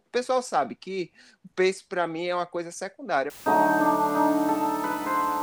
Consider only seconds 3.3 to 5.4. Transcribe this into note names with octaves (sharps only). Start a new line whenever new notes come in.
D3 F#3 A3 D#4
D4
D#4
A4
B4
C5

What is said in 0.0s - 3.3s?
O pessoal sabe que o pace para mim é uma coisa secundária.